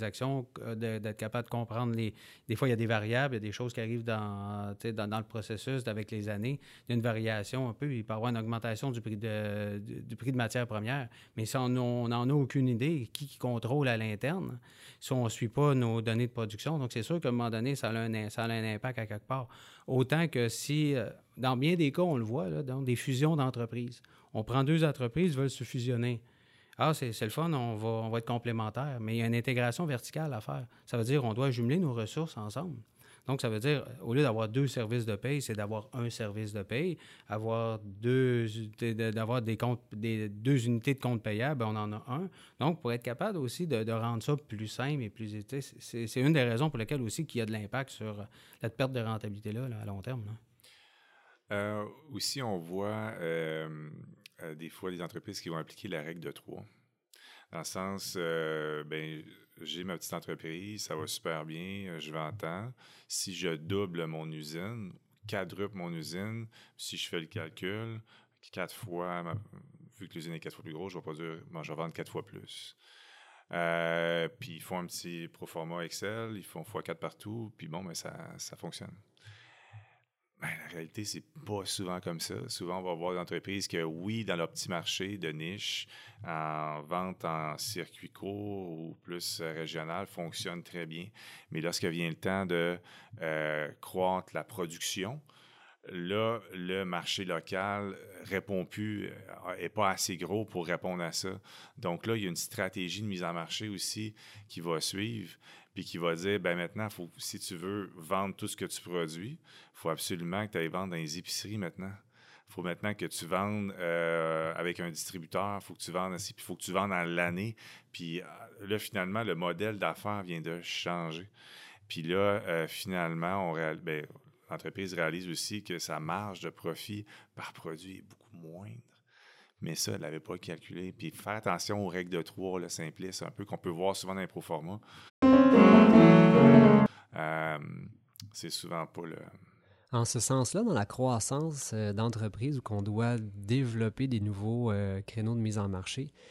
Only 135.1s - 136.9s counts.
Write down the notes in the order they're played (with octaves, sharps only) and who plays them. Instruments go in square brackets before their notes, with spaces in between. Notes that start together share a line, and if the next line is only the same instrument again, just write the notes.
[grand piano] C4
C#4
[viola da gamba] F#3 G#3 [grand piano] A#3
[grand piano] A3
[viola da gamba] E3 F#3 [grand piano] A3
[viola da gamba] C#3 [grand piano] A#3
[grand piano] A3
A3
G#3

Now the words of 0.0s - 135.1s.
actions, d'être capable de comprendre les. Des fois, il y a des variables, il y a des choses qui arrivent dans, dans, le processus avec les années. Il y a une variation un peu. Il peut y avoir une augmentation du prix de, matière première. Mais si on n'en a aucune idée, qui, contrôle à l'interne, si on ne suit pas nos données de production, donc c'est sûr qu'à un moment donné, ça a, un, impact à quelque part. Autant que si, euh, dans bien des cas, on le voit, des fusions d'entreprises. On prend deux entreprises, veulent se fusionner ah, c'est le fun, on va, on va être complémentaires, mais il y a une intégration verticale à faire. Ça veut dire qu'on doit jumeler nos ressources ensemble. Donc, ça veut dire, au lieu d'avoir deux services de paye, c'est d'avoir un service de paye. Avoir deux, d'avoir des comptes, des, deux unités de compte payables, on en a un. Donc, pour être capable aussi de, rendre ça plus simple et plus, c'est une des raisons pour lesquelles aussi qu'il y a de l'impact sur la perte de rentabilité-là, à long terme. Euh, aussi, on voit euh, euh, des fois des entreprises qui vont appliquer la règle de trois. Dans le sens, euh, ben, j'ai ma petite entreprise, ça va super bien, je vends tant. Si je double mon usine, quadruple mon usine, si je fais le calcul, quatre fois, vu que l'usine est quatre fois plus grosse, je vais produire, je vais vendre quatre fois plus. Euh, puis ils font un petit proforma Excel, ils font x4 partout, puis bon, ben, ça, ça fonctionne. Ben, la réalité, c'est pas souvent comme ça. Souvent, on va voir des que, oui, dans leur petit marché de niche, en vente en circuit court ou plus régional, fonctionne très bien. Mais lorsque vient le temps de euh, croître la production, Là, le marché local répond plus, euh, est pas assez gros pour répondre à ça. Donc là, il y a une stratégie de mise en marché aussi qui va suivre, puis qui va dire, ben maintenant, faut, si tu veux vendre tout ce que tu produis, faut absolument que tu ailles vendre dans les épiceries maintenant. faut maintenant que tu vendes euh, avec un distributeur, faut que tu vendes aussi, puis faut que tu vendes dans l'année. Puis euh, là, finalement, le modèle d'affaires vient de changer. Puis là, finalement, on réalise, ben, l'entreprise réalise aussi que sa marge de profit par produit est beaucoup moindre. Mais ça, elle n'avait pas calculé. Puis faire attention aux règles de trois, le simpliste, un peu qu'on peut voir souvent dans les proformas,